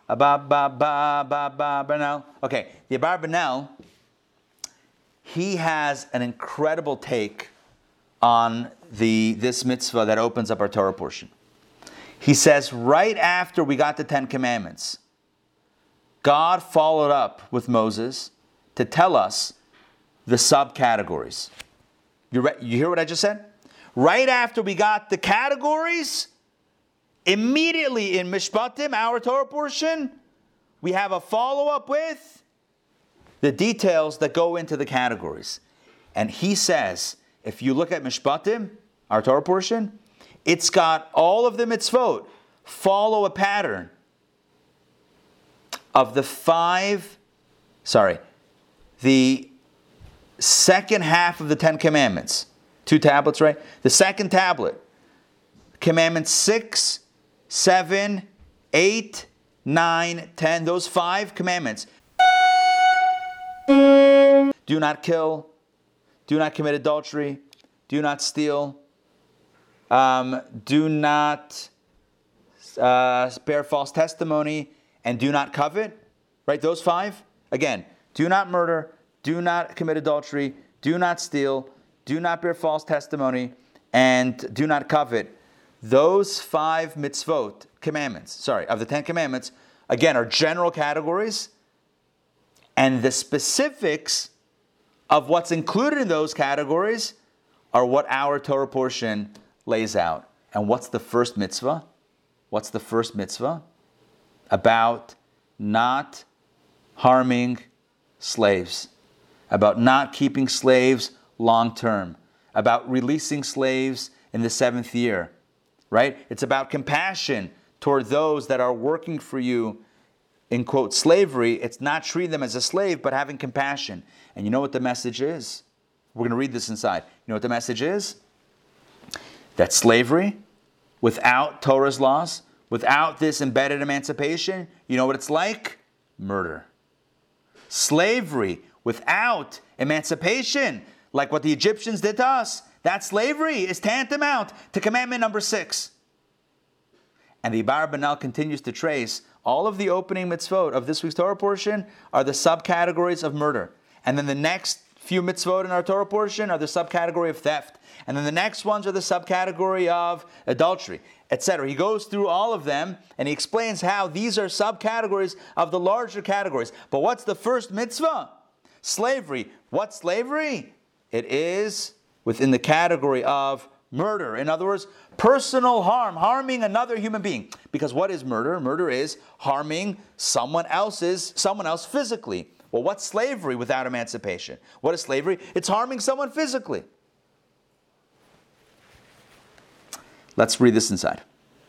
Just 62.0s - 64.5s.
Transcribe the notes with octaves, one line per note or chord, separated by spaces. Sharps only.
F#5
C#4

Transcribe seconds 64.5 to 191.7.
Do not kill, do not commit adultery, do not steal, um, do not uh, bear false testimony, and do not covet. Right? Those five. Again, do not murder, do not commit adultery, do not steal, do not bear false testimony, and do not covet. Those five mitzvot, commandments, sorry, of the Ten Commandments, again, are general categories, and the specifics of what's included in those categories are what our Torah portion lays out. And what's the first mitzvah? What's the first mitzvah? About not harming slaves, about not keeping slaves long term, about releasing slaves in the seventh year, right? It's about compassion toward those that are working for you in quote slavery. It's not treating them as a slave, but having compassion. And you know what the message is? We're going to read this inside. You know what the message is? That slavery, without Torah's laws, without this embedded emancipation, you know what it's like? Murder. Slavery without emancipation, like what the Egyptians did to us, that slavery is tantamount to commandment number six. And the Abarbanel continues to trace all of the opening mitzvot of this week's Torah portion are the subcategories of murder. And then the next few mitzvot in our Torah portion are the subcategory of theft. And then the next ones are the subcategory of adultery, etc. He goes through all of them and he explains how these are subcategories of the larger categories. But what's the first mitzvah? Slavery. What slavery? It is within the category of murder. In other words, personal harm, harming another human being. Because what is murder? Murder is harming someone else's someone else physically. Well, what's slavery without emancipation? What is slavery? It's harming someone physically. Let's read this inside.